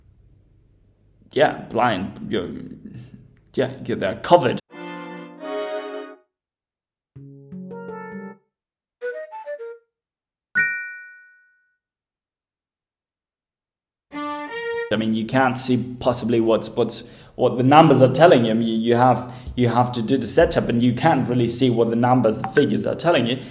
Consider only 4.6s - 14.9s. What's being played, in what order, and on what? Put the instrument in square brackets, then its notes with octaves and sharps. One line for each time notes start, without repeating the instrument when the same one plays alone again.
[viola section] F3 B3 D4 A5 C6
C#4 D#4 F#4 G#4 D#5 F#5
[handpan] C#3
F#3
A#4
A4
G3
[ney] B4
D#5
A5
D5
A#4
[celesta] F#6 A#6 D7
[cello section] D4
A#4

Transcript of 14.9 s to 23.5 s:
I mean, you can't see possibly what's what's what the numbers are telling you. You have you have to do the setup, and you can't really see what the numbers, the figures are telling you.